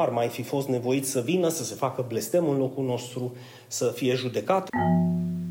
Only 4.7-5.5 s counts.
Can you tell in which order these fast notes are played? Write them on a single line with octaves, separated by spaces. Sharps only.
B3 G2 F3